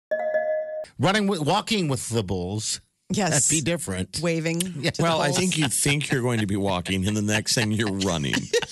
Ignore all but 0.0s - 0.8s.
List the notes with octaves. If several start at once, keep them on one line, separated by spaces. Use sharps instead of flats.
D#5
F5
D#5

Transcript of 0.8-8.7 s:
running, with, walking with the bulls. Yes. That'd be different. Waving. to Well, I think you think you're going to be walking, and the next thing you're running